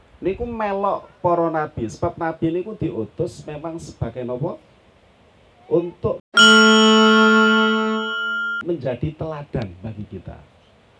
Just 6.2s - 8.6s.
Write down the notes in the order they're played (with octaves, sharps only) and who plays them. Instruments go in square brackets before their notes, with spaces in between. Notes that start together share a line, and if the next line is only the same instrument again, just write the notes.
[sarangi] A3 [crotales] F6 F#7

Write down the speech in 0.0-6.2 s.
niku melok para nabi sebab nabi niku diutus memang sebagai nopo untuk